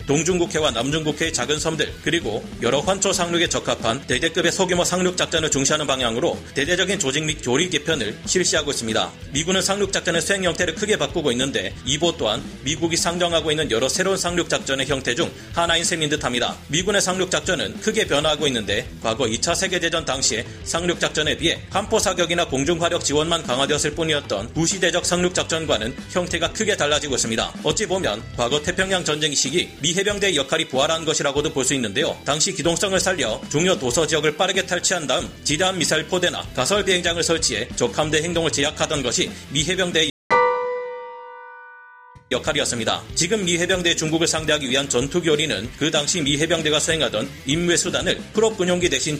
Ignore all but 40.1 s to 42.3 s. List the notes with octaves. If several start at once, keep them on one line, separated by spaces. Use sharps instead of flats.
B4 A#5 D6 B6